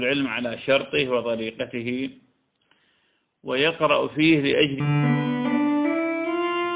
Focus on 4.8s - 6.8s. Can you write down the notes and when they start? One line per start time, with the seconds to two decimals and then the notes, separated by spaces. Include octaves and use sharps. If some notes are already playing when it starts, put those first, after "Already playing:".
Already playing: D3
5.03 B3
5.45 D4
5.85 E4
6.26 F4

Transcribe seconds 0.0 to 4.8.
العلم على شرطه وطريقته. ويقرأ فيه لأجل